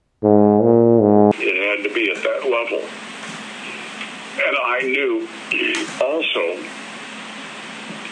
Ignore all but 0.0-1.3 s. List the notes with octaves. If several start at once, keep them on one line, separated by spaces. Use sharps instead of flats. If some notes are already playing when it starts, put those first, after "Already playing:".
G#2
A#2
G#2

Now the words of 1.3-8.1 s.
It had to be at that level. And I knew also